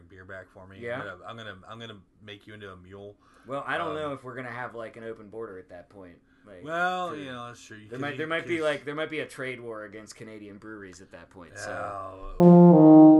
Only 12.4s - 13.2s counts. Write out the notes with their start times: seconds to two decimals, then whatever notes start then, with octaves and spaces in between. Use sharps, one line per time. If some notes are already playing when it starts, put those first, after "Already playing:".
Already playing: F3
12.72 D#3